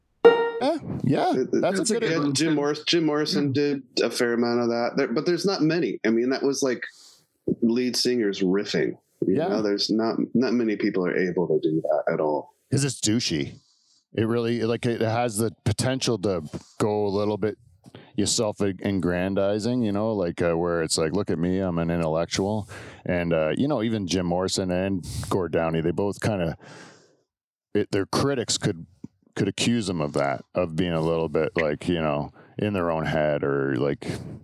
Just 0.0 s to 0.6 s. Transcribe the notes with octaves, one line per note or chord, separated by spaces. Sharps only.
A#4